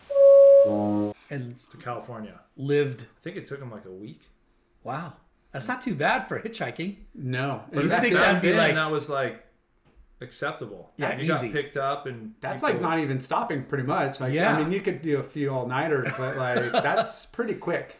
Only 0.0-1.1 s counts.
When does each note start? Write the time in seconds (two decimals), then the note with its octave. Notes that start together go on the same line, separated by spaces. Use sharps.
0.12 C#5
0.66 G#2